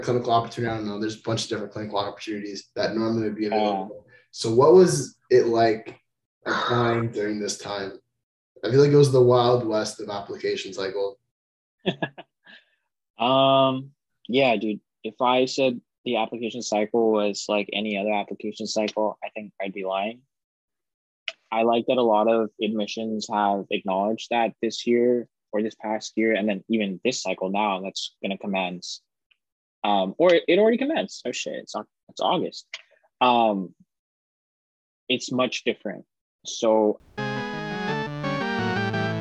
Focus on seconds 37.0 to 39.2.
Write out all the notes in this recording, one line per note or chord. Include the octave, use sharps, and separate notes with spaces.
C3 G#3 G#4
B3
D#3
F#3
D3 A3 A4
D3
G3 C#4 C#5
G3 A#3 G4
A2 F#3 F#4
A2 G3 G4
E3 G3 G4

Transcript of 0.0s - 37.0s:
clinical opportunity. I don't know. There's a bunch of different clinical opportunities that normally would be available. So, what was it like applying during this time? I feel like it was the wild west of application cycle. um, yeah, dude. If I said the application cycle was like any other application cycle, I think I'd be lying. I like that a lot of admissions have acknowledged that this year or this past year, and then even this cycle now that's going to commence um, or it, it already commenced. Oh shit, it's it's August. Um, it's much different. So